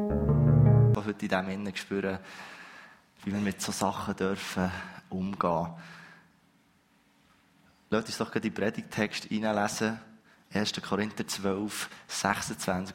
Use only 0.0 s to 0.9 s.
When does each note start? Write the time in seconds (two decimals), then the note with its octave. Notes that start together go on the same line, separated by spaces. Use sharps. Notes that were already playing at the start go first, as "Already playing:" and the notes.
Already playing: G#3
0.10 D2
0.19 A#2
0.29 D3
0.47 D2
0.66 G#3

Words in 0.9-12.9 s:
was heute in diesem Innen spüren, wie wir mit so Sachen dürfen umgehen. Lasst uns doch die Predigtext reinlesen. 1. Korinther 12, 26,